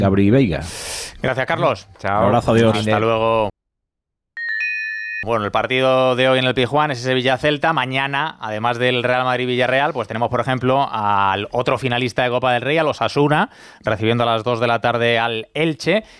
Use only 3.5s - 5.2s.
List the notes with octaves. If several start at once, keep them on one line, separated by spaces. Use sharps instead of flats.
A#6
A6
D#7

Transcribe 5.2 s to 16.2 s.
Bueno, el partido de hoy en el Pijuán es ese Villa-Celta. Mañana, además del Real Madrid-Villarreal, pues tenemos, por ejemplo, al otro finalista de Copa del Rey, a los Asuna, recibiendo a las 2 de la tarde al Elche.